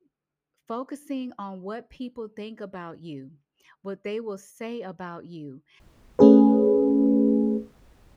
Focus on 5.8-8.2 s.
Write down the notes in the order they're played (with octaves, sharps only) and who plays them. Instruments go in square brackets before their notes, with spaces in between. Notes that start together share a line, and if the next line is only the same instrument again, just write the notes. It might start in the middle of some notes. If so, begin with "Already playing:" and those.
[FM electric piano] A3 C#4 G#4 B4